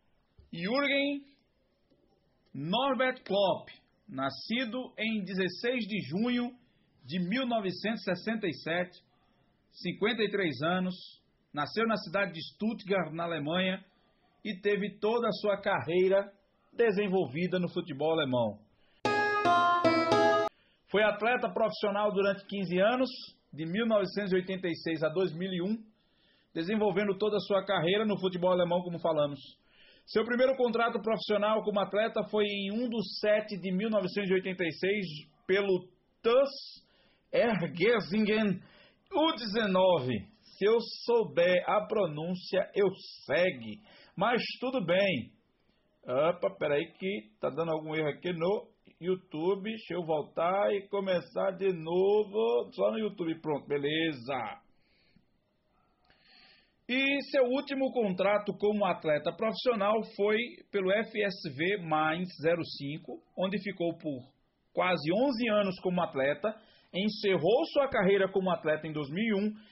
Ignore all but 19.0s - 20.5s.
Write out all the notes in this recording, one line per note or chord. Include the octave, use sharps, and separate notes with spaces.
G#4
F4
E4
G#4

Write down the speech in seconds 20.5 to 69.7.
Foi atleta profissional durante 15 anos, de 1986 a 2001, desenvolvendo toda a sua carreira no futebol alemão, como falamos. Seu primeiro contrato profissional como atleta foi em 1 de 7 de 1986 pelo TuS Ergesingen U19. Se eu souber a pronúncia, eu segue. Mas tudo bem. Opa, peraí que tá dando algum erro aqui no YouTube. Deixa eu voltar e começar de novo. Só no YouTube. Pronto, beleza. E seu último contrato como atleta profissional foi pelo FSV Mainz 05, onde ficou por quase 11 anos como atleta, encerrou sua carreira como atleta em 2001